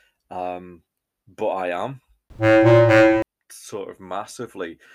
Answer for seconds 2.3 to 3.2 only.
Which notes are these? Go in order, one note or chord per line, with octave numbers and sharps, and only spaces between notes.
A2
A#2
A2